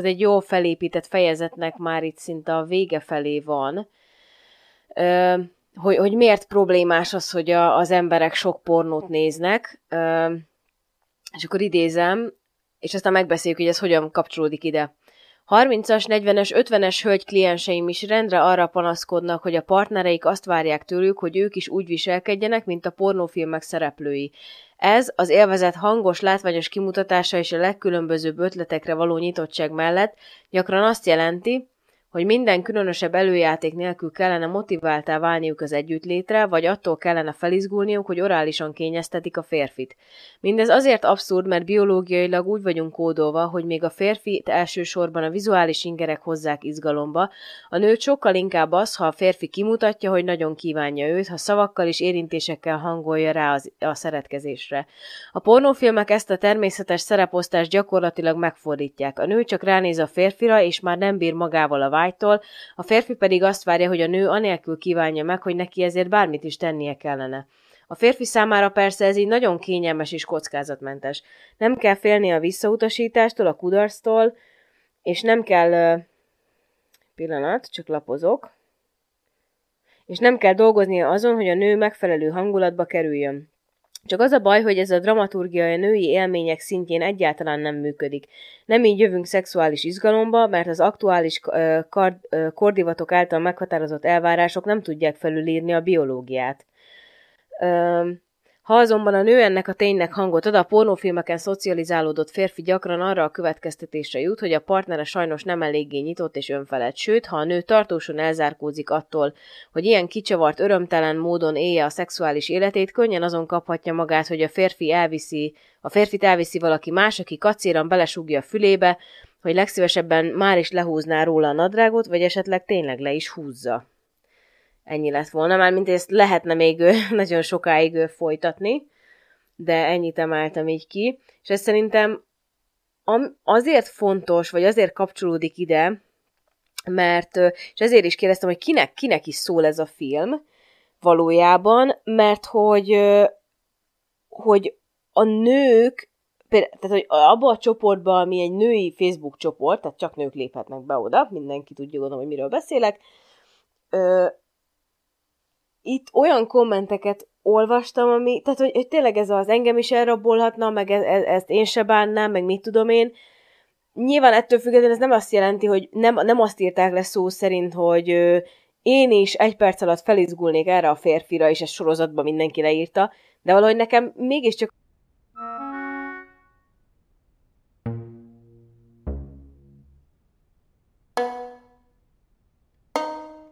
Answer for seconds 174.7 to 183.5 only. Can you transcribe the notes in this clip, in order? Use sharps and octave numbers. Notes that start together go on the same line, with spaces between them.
A#3 E6
C#4
F#4
A#2
C#2
B3
D#4